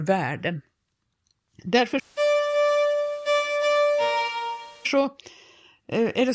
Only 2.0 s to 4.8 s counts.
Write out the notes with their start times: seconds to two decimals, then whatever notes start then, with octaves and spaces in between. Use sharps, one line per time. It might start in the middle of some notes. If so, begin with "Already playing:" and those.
2.18 D5
2.54 D5
3.26 D5
3.62 D5
3.99 A#4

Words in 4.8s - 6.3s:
så eh, är det